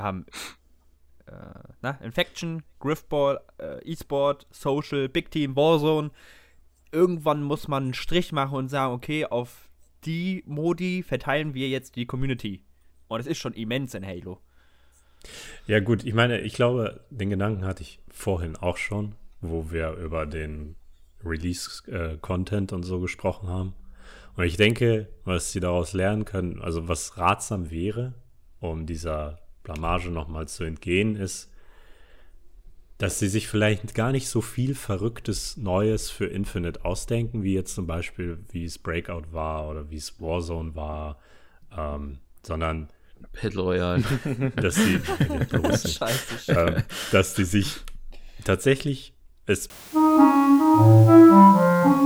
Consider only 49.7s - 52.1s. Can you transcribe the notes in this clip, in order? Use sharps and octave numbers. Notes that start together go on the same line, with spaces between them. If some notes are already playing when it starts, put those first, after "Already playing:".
D#4
C#4
D#4
A2
E4
G3
F3
C#4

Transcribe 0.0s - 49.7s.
haben äh, na, Infection, Griffball, äh, E-Sport, Social, Big Team, Warzone. Irgendwann muss man einen Strich machen und sagen, okay, auf die Modi verteilen wir jetzt die Community. Und es ist schon immens in Halo. Ja, gut, ich meine, ich glaube, den Gedanken hatte ich vorhin auch schon, wo wir über den Release-Content und so gesprochen haben. Und ich denke, was sie daraus lernen können, also was ratsam wäre, um dieser Blamage nochmal zu entgehen, ist, dass sie sich vielleicht gar nicht so viel Verrücktes Neues für Infinite ausdenken, wie jetzt zum Beispiel, wie es Breakout war oder wie es Warzone war, ähm, sondern Battle Royale. dass sie, Scheiße. ähm, dass die sich tatsächlich, es